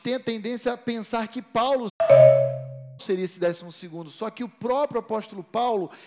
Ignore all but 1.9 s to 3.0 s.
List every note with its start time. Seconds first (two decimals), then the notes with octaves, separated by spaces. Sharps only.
2.00 E5
2.10 C3 C#5 D#5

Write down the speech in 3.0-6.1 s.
seria esse décimo segundo, só que o próprio apóstolo Paulo